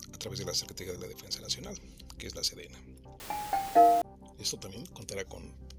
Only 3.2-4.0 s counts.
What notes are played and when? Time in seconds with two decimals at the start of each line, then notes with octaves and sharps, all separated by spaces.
3.30 G#5
3.53 G5
3.75 D#4 A#4 F5